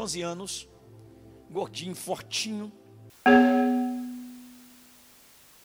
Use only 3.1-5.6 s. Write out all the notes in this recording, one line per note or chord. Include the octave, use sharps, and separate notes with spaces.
B3 G#4 C#5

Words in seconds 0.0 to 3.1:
11 anos, gordinho, fortinho,